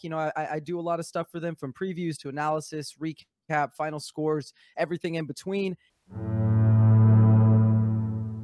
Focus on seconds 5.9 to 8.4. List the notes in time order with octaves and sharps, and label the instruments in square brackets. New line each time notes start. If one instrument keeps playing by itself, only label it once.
[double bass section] F#2 A2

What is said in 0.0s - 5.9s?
You know, I, I do a lot of stuff for them from previews to analysis, recap recap, final scores, everything in between.